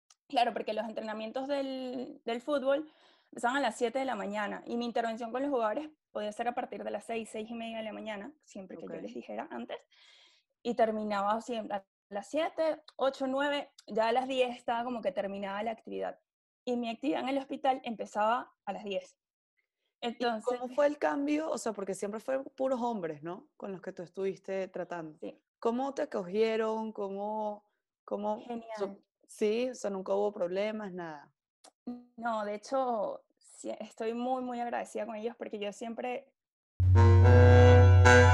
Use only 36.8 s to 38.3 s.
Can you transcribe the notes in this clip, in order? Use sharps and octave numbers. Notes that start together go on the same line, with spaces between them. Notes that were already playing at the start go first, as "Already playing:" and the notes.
Already playing: F#2
A#2
B2
F#2 B2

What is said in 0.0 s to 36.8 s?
Claro, porque los entrenamientos del, del fútbol empezaban a las 7 de la mañana y mi intervención con los jugadores podía ser a partir de las 6, 6 y media de la mañana, siempre que yo les dijera antes, y terminaba siempre a las 7, 8, 9, ya a las 10 estaba como que terminaba la actividad. Y mi actividad en el hospital empezaba a las 10. ¿Y Entonces, cómo fue el cambio? O sea, porque siempre fueron puros hombres, ¿no? Con los que tú estuviste tratando. sí, ¿Cómo te acogieron? ¿Cómo, cómo, genial. sí, o sea, nunca hubo problemas, nada. No, de hecho, estoy muy, muy agradecida con ellos porque yo siempre